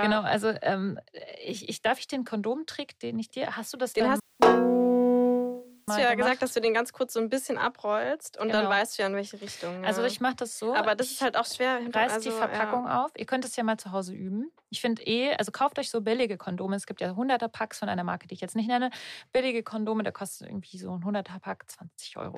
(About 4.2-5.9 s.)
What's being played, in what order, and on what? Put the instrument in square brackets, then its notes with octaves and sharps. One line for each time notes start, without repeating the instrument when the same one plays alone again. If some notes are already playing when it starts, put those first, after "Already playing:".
[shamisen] F#3 A#3 [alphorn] B3